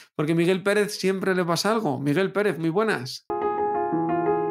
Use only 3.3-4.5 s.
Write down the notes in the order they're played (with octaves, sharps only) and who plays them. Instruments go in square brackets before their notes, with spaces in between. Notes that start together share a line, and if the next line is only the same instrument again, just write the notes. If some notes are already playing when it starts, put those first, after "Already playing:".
Already playing: [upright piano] F4 G#4
G#4
G#4
F4
E3
F4
G#4